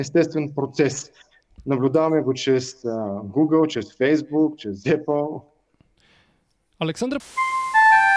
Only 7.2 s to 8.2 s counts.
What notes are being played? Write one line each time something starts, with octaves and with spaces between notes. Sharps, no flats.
C6
A5
G5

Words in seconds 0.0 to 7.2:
естествен процес. Наблюдаваме го чрез Google, чрез Facebook, чрез Apple. Александра